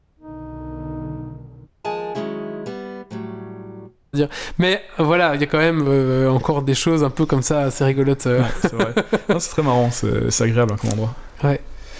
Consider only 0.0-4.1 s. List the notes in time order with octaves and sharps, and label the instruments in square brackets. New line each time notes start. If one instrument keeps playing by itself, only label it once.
[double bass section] B1 D3 D#3 [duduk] D#4
[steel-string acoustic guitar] D#2 F3 G#3 G#4 A#4 A5
D#3 E3 F#3 G#3 C#4 E4
G3 B3
A2 F#3 G3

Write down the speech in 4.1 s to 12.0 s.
dire. Mais euh, voilà, il y a quand même euh, encore des choses un peu comme ça assez rigolotes. euh. Ouais, c'est vrai. C'est très marrant, c'est agréable comme endroit. Ouais.